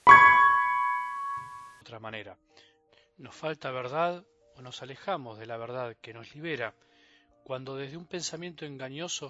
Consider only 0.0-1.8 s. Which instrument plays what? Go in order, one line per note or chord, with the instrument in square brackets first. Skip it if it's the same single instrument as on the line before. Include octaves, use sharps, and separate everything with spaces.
[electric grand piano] B5 C#6 G#6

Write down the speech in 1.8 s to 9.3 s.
otra manera. Nos falta verdad o nos alejamos de la verdad que nos libera, cuando desde un pensamiento engañoso